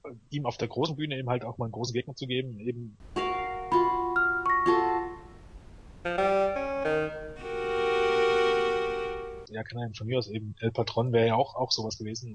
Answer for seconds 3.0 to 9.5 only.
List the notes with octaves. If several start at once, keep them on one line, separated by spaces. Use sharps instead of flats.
F#4 A#4 F5
F4 F#4 B5
F6
C#6 A#6
F4 F#4 A4
F3
G3
C#4
D#3
F#4 G4 A#4